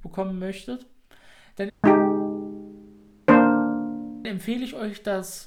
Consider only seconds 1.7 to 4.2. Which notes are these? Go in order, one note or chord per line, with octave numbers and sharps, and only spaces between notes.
G#3 D#4 G4
A#3 D4 C5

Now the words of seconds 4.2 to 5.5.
empfehle ich euch das